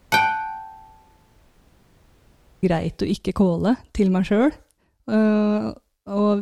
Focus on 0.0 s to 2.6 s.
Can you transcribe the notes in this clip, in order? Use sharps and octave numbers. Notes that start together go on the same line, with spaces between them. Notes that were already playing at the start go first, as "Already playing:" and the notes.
F#5 G5 A5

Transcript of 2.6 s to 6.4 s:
greit å ikke calle til meg sjøl. og